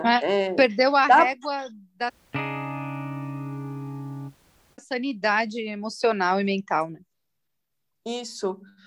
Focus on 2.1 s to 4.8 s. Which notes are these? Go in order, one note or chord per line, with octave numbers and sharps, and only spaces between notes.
C#3 D4 D#4 G#4